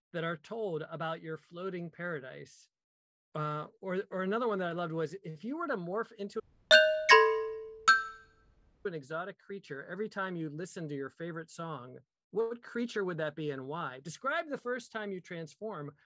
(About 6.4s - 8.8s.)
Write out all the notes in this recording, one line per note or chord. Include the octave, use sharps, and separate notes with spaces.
D#5 F#6 G6 F7
A4 B5 C6 G#6 A#6 C#7
E6 G6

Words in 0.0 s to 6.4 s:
that are told about your floating paradise. Uh, or, or another one that I loved was if you were to morph into